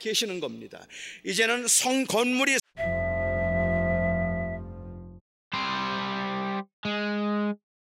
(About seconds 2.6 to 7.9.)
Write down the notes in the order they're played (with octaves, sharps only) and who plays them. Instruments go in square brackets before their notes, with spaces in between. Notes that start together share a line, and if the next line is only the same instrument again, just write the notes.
[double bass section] F1 G2 F3 [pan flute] E5
[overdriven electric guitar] G3 C5
G#3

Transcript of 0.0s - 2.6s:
계시는 겁니다. 이제는 성 건물이